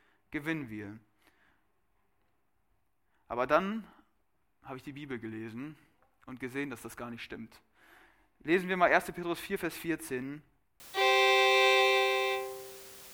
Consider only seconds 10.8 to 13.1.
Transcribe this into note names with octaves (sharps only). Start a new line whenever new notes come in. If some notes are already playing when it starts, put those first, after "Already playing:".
G4 C5